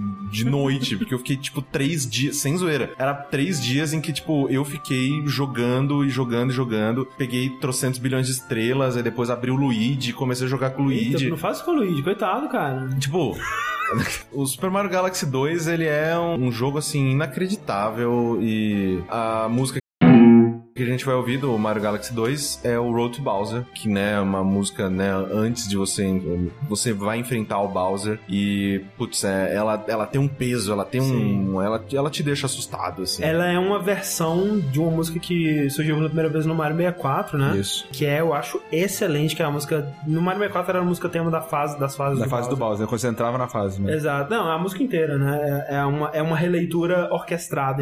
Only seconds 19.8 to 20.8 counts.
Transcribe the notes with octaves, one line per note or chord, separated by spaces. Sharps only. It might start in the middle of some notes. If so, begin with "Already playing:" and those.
E2
C3
A#2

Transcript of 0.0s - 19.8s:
de noite, porque eu fiquei tipo três dias, sem zoeira. Era três dias em que, tipo, eu fiquei jogando e jogando e jogando. Peguei trocentos bilhões de estrelas, aí depois abri o Luigi, comecei a jogar com o Eita, Luigi. não faz com o Luigi, coitado, cara. Tipo, o Super Mario Galaxy 2, ele é um, um jogo, assim, inacreditável e a música